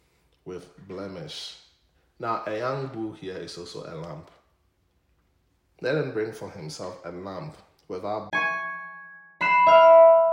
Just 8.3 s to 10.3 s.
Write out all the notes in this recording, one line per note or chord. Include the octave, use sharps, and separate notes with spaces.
G#5 C#6
B5 F#6 C7 E7
E5 F6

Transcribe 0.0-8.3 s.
with blemish. Now, a young bull here is also a lamb. Let him bring for himself a lamb without